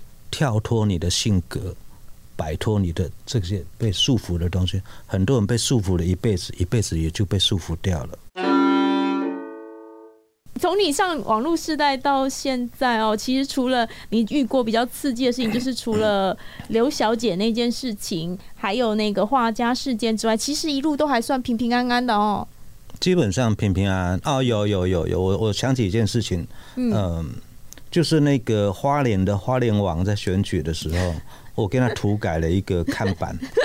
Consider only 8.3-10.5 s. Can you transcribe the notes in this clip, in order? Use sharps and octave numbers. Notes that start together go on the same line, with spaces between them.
F#3
G3 C#4 F4 A4
E4 A4 C#5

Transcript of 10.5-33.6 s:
从你上网络时代到现在哦，其实除了你遇过比较刺激的事情，就是除了刘小姐那件事情，还有那个画家事件之外，其实一路都还算平平安安的哦。基本上平平安安哦，有有有有，我我想起一件事情，嗯、呃，就是那个花莲的花莲王在选举的时候。我给他涂改了一个看板，